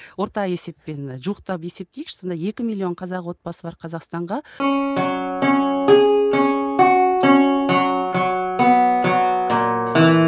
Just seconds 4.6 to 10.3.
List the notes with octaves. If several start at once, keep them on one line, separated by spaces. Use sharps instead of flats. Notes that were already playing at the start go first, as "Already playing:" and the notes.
Already playing: C#4
F#3
C#4
G#4
C#4
F#4
C#4
F#3
F#3
B3
F#3
A#2
E3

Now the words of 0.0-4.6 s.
Орта есеппен жуықтап есептейікші сонда екі миллион қазақ отбасы бар қазақстанға